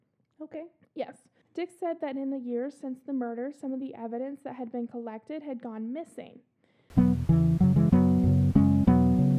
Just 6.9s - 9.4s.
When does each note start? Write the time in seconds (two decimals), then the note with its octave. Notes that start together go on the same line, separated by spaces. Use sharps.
6.97 E2 B2 F#3 B3
7.29 E2 C#3 E3
7.60 F#2 C#3 F#3
7.76 E3 G#3
7.92 F#2 C#3 F#3 B3
8.23 F#2 C#3
8.55 F#2 C#3 G#3 C#4
8.87 E2 B2 F#3 B3
9.19 C#3